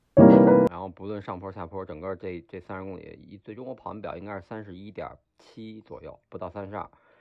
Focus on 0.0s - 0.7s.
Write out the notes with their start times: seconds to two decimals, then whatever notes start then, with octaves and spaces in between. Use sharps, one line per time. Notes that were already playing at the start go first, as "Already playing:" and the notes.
0.17 C3 E3 G3 A#3 D#4 C#5
0.32 B4
0.47 B4